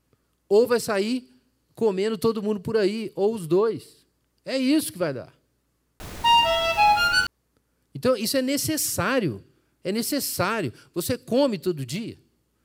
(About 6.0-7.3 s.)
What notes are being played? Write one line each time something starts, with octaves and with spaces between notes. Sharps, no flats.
A#5
E5
G#5
F6
F#6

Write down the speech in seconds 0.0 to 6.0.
ou vai sair comendo todo mundo por aí, ou os dois. É isso que vai dar.